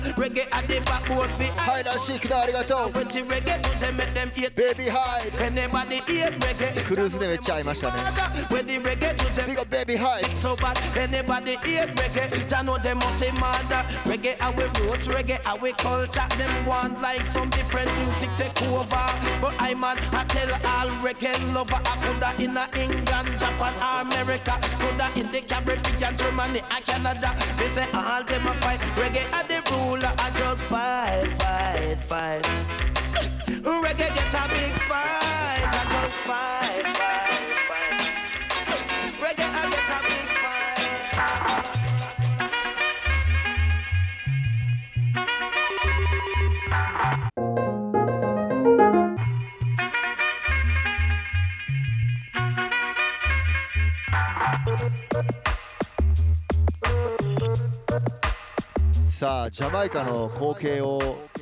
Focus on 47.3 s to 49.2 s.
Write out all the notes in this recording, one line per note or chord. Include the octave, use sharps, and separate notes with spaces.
A#2 C5
C5
G#3
A#2 G#4
C5
G#3 C5
D#5
C3 C5
A#4
G#3 G#4
F4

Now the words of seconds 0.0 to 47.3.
Reggae at the backboard fi. Hide and seek now, arigato. When the reggae to them make them hate. Baby hide. Anybody hate reggae. クルーズでめっちゃ会いましたね harder When the reggae to them. Big up baby high So bad Anybody hear reggae Jah know them must say murder Reggae our roots Reggae our culture. Them want like some different music take over. But I man I tell all reggae lover I put that in a England Japan America. Put that in the Caribbean Germany and Canada. They say all them a fight. Reggae are the ruler I just fight fight fight. Reggae get a big fight I just fight fight.